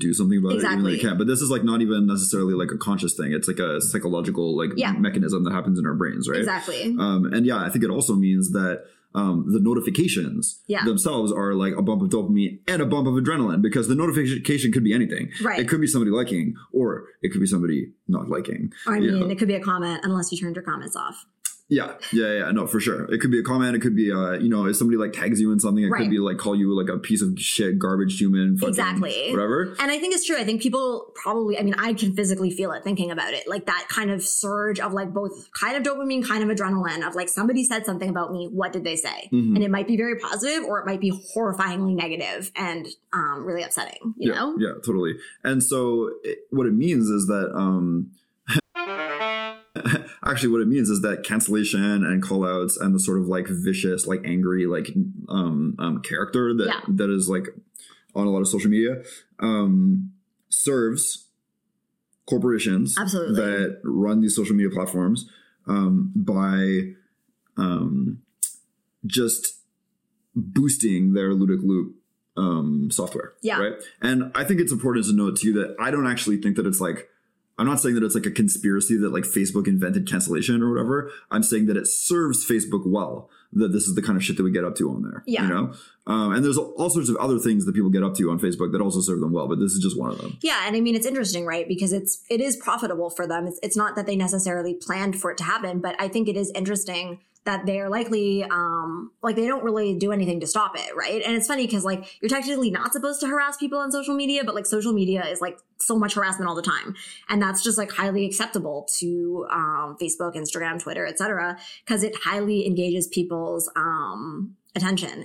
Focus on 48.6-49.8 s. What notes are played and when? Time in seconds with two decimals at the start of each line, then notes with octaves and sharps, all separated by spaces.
48.75 F4
48.85 G3
48.96 D#3
49.07 D3
49.17 A3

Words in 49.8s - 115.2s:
actually what it means is that cancellation and call outs and the sort of like vicious, like angry, like, um, um, character that, Yeah. that is like on a lot of social media, um, serves corporations Absolutely. that run these social media platforms, um, by, um, just boosting their ludic loop um, software. Yeah. Right. And I think it's important to note too that I don't actually think that it's like I'm not saying that it's like a conspiracy that like Facebook invented cancellation or whatever. I'm saying that it serves Facebook well. That this is the kind of shit that we get up to on there. Yeah. You know, um, and there's all sorts of other things that people get up to on Facebook that also serve them well, but this is just one of them. Yeah, and I mean it's interesting, right? Because it's it is profitable for them. It's it's not that they necessarily planned for it to happen, but I think it is interesting that they're likely um like they don't really do anything to stop it, right? And it's funny because like you're technically not supposed to harass people on social media, but like social media is like so much harassment all the time. And that's just like highly acceptable to um Facebook, Instagram, Twitter, etc. because it highly engages people's um attention.